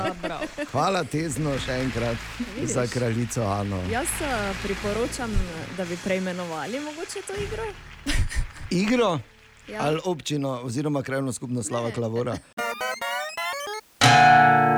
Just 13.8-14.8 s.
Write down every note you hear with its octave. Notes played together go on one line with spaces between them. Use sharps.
A#2 D3 G#5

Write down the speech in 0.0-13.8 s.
Dobro. Hvala, tezno, še enkrat Vidiš? za kraljico Ano. Jaz eh, priporočam, da bi preimenovali mogoče to igro. Igro Ja. ali občino, oziroma krajno skupnost Slava Klavora.